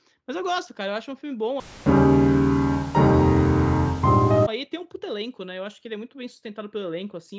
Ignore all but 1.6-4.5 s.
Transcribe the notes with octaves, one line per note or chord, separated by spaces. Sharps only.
D#2 C#3 G3
F1 D#2 D#3 G3 A#5
A#1 G#2 G3 C6
D#5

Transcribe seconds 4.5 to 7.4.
Aí tem um puto elenco, né? Eu acho que ele é muito bem sustentado pelo elenco, assim.